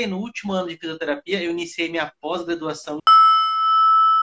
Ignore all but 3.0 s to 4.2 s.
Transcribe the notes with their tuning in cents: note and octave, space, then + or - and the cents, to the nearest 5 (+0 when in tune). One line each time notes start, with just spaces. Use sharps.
E6 -10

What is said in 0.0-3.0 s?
e no último ano de fisioterapia eu iniciei minha pós-graduação